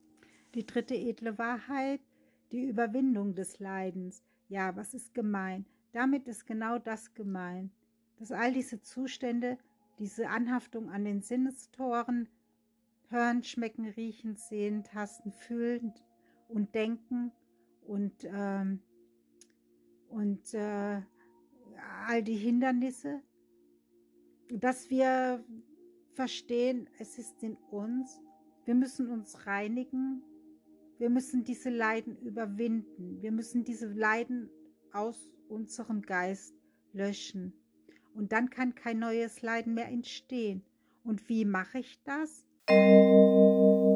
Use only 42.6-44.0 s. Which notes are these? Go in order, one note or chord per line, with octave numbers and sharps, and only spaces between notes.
G3 C4 A#4 D#5